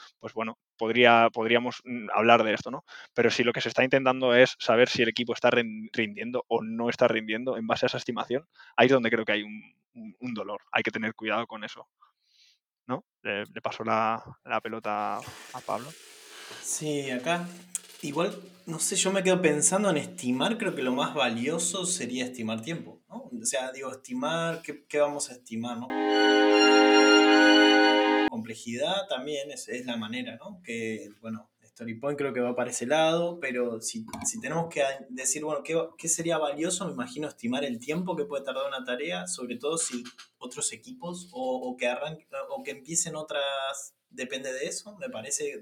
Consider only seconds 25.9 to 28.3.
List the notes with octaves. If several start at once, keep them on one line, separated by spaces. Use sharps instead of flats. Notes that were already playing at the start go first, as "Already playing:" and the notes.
Already playing: C4 D#4 G#4
F#6
F6
F6
F#6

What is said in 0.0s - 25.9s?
Pues bueno, podría, podríamos mm, hablar de esto, ¿no? Pero si lo que se está intentando es saber si el equipo está rin- rindiendo o no está rindiendo en base a esa estimación, ahí es donde creo que hay un dolor. Hay que tener cuidado con eso. ¿No? Le, le paso la, la pelota a Pablo. Sí, acá Igual, no sé, yo me quedo pensando en estimar, creo que lo más valioso sería estimar tiempo, ¿no? O sea, digo, estimar, ¿qué, vamos a estimar, no?